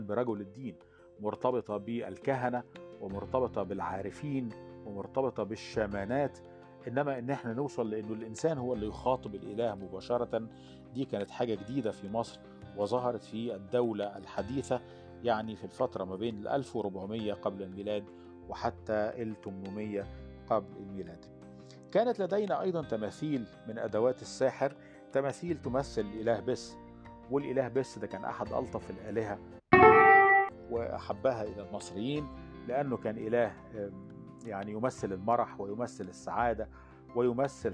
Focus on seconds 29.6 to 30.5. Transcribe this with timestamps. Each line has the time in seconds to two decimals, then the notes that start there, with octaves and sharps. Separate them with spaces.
29.73 F#4
29.83 A4
29.92 G4